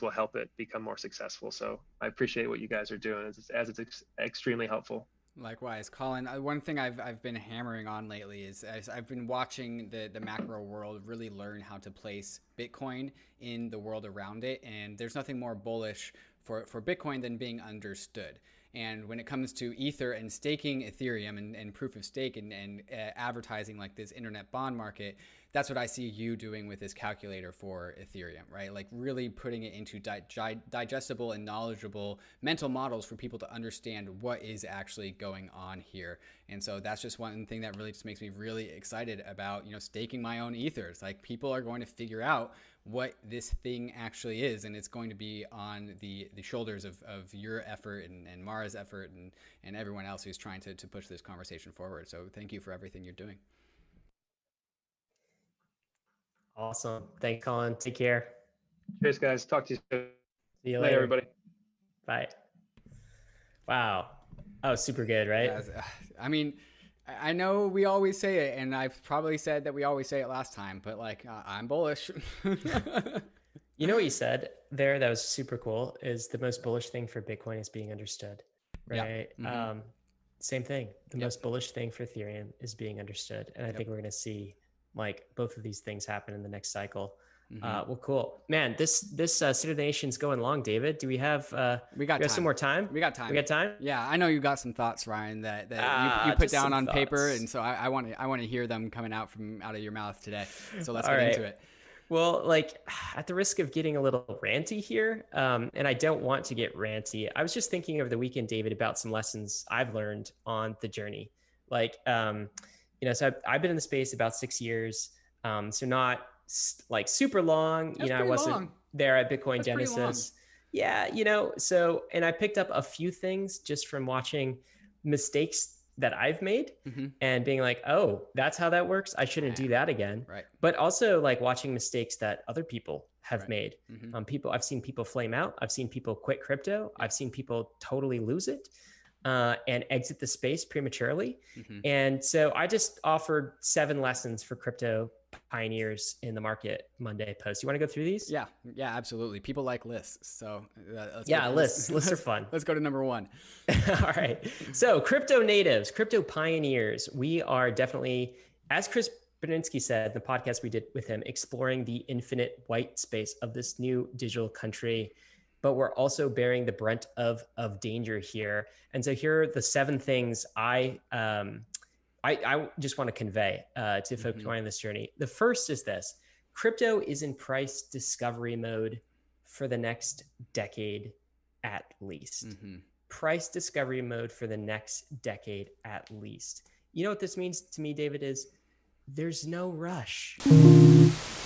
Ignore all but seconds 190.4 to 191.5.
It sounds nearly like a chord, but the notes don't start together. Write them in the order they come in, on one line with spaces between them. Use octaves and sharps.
C#4 D#3 B2 D4 F4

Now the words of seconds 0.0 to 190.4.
will help it become more successful. So I appreciate what you guys are doing as, as it's ex- extremely helpful. Likewise, Collin. Uh, one thing I've, I've been hammering on lately is I've been watching the, the macro world really learn how to place Bitcoin in the world around it. And there's nothing more bullish for, for Bitcoin than being understood. And when it comes to Ether and staking Ethereum and, and proof of stake and, and uh, advertising like this internet bond market, that's what I see you doing with this calculator for Ethereum, right? Like really putting it into di- di- digestible and knowledgeable mental models for people to understand what is actually going on here. And so that's just one thing that really just makes me really excited about, you know, staking my own ethers. Like people are going to figure out what this thing actually is and it's going to be on the the shoulders of, of your effort and, and Mara's effort and, and everyone else who's trying to, to push this conversation forward. So thank you for everything you're doing. Awesome. Thanks, Collin. Take care. Cheers, guys. Talk to you soon. See you later. everybody. Bye. Wow. Oh, super good, right? Uh, I mean, I know we always say it, and I've probably said that we always say it last time, but like uh, I'm bullish. you know what you said there that was super cool is the most bullish thing for Bitcoin is being understood, right? Mm-hmm. Um, same thing. The yep. most bullish thing for Ethereum is being understood, and I yep. think we're going to see like both of these things happen in the next cycle. Mm-hmm. Uh, well, cool, man. This this uh, State of the Nation's going long, David. Do we have uh, we got, we have some more time? We got time. We got time. Yeah, I know you got some thoughts, Ryan, that, that ah, you, you, put down on thoughts. paper, and so I want to I want to hear them coming out from out of your mouth today. So let's get right. into it. Well, like at the risk of getting a little ranty here, um, and I don't want to get ranty, I was just thinking over the weekend, David, about some lessons I've learned on the journey. Like, um, you know, so I've, I've been in the space about six years, um, so not like super long. That's you know, I wasn't long. there at Bitcoin That's Genesis. Yeah, you know, so and I picked up a few things just from watching mistakes that I've made mm-hmm. and being like, oh, that's how that works. I shouldn't do that again. Right. But also like watching mistakes that other people have right. made. Mm-hmm. Um, people, I've seen people flame out. I've seen people quit crypto. I've seen people totally lose it uh, and exit the space prematurely. Mm-hmm. And so I just offered seven lessons for crypto pioneers in the market Monday post. You want to go through these? Yeah, yeah, absolutely. People like lists, so uh, yeah, lists. lists are fun. Let's go to number one. All right. So crypto natives, crypto pioneers. We are definitely, as Chris Burniske said, in the podcast we did with him, exploring the infinite white space of this new digital country but we're also bearing the brunt of of danger here. And so here are the seven things I um, I, I just want to convey uh, to folks mm-hmm. on this journey. The first is this: crypto is in price discovery mode for the next decade at least. Mm-hmm. Price discovery mode for the next decade at least. You know what this means to me, David? Is there's no rush.